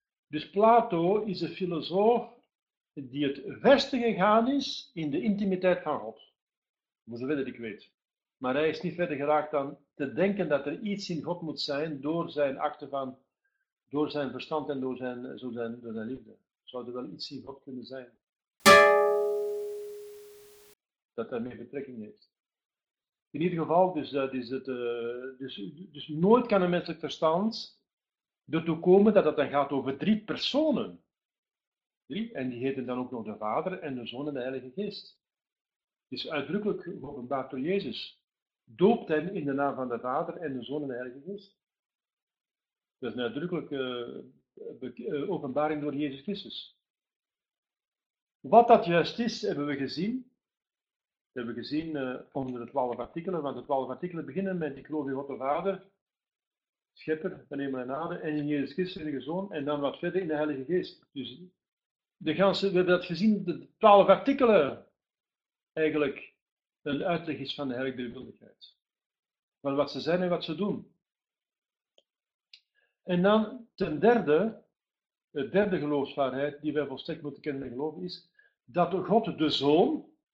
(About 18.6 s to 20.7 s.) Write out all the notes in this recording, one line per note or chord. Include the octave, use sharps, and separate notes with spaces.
G#4 D5 E5 G#5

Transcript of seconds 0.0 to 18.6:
Dus Plato is een filosoof die het verste gegaan is in de intimiteit van God. Voor zover dat ik weet. Maar hij is niet verder geraakt dan te denken dat er iets in God moet zijn door zijn acten van, door zijn verstand en door zijn, door zijn, door zijn liefde. Zou er wel iets in God kunnen zijn?